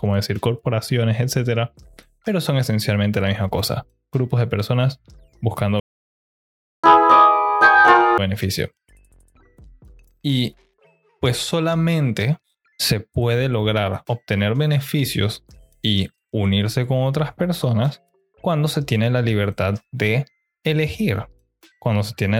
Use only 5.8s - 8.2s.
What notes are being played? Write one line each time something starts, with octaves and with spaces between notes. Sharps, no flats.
E4 G#4 B4
D#5 D6
D#5 G5 G#5 C#6
F4 A#4 F#5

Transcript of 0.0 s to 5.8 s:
como decir corporaciones, etc. Pero son esencialmente la misma cosa, grupos de personas buscando